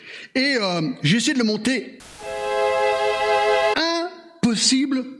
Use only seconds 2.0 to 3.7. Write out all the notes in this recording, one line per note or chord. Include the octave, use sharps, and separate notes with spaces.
G#4 C5 E5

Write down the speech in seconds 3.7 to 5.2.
Impossible